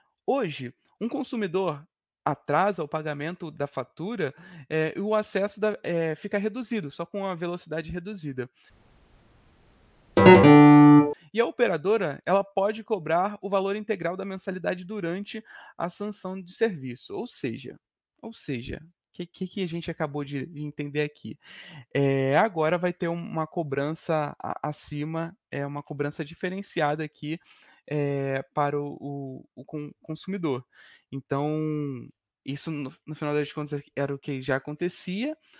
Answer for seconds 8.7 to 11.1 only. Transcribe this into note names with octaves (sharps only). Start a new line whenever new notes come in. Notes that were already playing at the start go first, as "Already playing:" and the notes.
G2
F#3
G2
D3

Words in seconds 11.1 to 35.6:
E a operadora ela pode cobrar o valor integral da mensalidade durante a sanção de serviço. Ou seja, ou seja, o que, que, a gente acabou de, entender aqui? É, agora vai ter uma cobrança acima, é uma cobrança diferenciada aqui é, para o, o, o, consumidor. Então, isso no, no, final das contas era o que já acontecia,